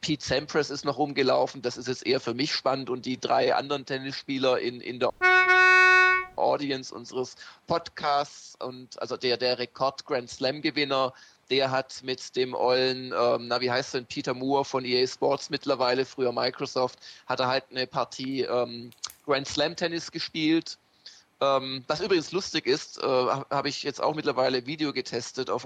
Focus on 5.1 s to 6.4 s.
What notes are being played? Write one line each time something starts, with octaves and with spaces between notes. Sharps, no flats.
F#4
F#4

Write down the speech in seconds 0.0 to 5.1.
Pete Sampras ist noch rumgelaufen. Das ist jetzt eher für mich spannend und die drei anderen Tennisspieler in in der